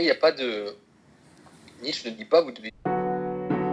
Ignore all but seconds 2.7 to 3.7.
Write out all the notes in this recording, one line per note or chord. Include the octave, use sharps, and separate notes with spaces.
D3 F#3 B3 F#4
D3 F#3 B3 F#4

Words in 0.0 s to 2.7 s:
n'y a pas de Nietzsche ne dit pas vous devez